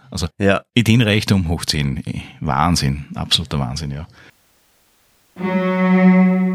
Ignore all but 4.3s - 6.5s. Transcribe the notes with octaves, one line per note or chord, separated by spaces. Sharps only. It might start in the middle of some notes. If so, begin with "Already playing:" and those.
F#3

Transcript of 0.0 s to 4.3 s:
Also Ja, Ideenreichtum hoch 10. Eh, Wahnsinn, absoluter Wahnsinn, ja.